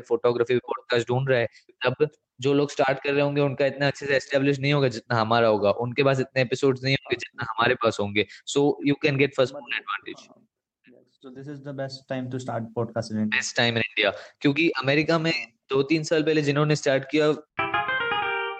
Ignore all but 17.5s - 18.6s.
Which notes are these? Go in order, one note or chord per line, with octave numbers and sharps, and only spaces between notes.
E4 G4
F4 G#4
C5
A#4
G#4
G4 A#4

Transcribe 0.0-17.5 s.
फोटोग्राफी में पॉडकास्ट ढूंढ रहा है तब जो लोग स्टार्ट कर रहे होंगे उनका इतना अच्छे से एस्टेब्लिश नहीं होगा जितना हमारा होगा उनके पास इतने एपिसोड्स नहीं होंगे जितना हमारे पास होंगे so you can get first advantage So this is the best time to start podcast in India. Best time in India. क्योंकि अमेरिका में दो तीन साल पहले जिन्होंने स्टार्ट किया